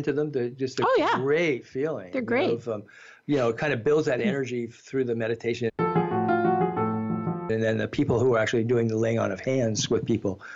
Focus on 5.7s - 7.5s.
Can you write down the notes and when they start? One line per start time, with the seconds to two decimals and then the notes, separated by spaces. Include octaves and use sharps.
5.79 F3 A4
5.95 F3 G#4
6.11 A2 F#4
6.28 A2 F4
6.45 F3 F#4
6.60 F3 G#4
6.77 A2 A4
6.93 A2
7.10 F3
7.27 F3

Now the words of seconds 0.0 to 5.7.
to them, the, just a Oh, yeah. great feeling. They're you know, great. You know, kind of builds that energy through the meditation,